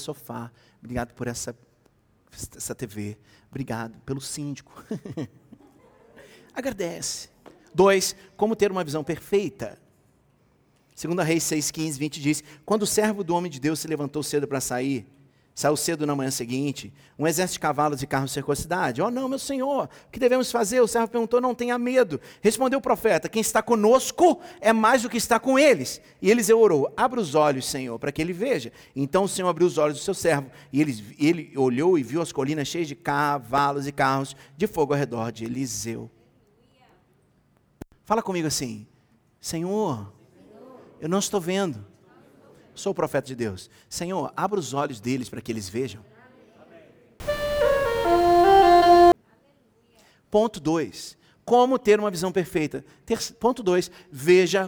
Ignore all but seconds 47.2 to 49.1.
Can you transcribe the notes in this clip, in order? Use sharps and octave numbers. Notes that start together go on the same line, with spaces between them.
D5
A#4
C#5
A#4
F4
G4
F4
F4